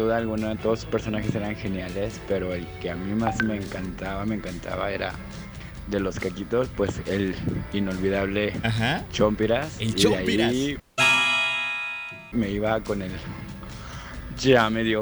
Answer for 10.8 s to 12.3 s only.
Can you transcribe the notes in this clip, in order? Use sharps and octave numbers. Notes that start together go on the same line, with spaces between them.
E5 F5 G#5 A#5 B5 D6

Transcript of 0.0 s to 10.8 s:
duda alguna, todos sus personajes eran geniales, pero el que a mí más me encantaba, me encantaba era de los caquitos, pues el inolvidable Chompiras. El y de ahí